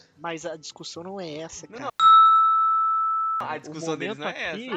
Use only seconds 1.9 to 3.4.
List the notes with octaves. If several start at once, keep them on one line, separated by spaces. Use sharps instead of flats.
E6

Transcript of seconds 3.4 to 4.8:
não, a O discussão deles não é essa.